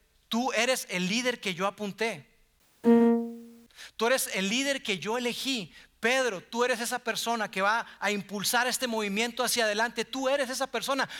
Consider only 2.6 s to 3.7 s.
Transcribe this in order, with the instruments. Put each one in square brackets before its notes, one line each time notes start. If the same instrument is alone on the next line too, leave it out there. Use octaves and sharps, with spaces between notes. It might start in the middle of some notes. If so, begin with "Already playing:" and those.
[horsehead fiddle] A#3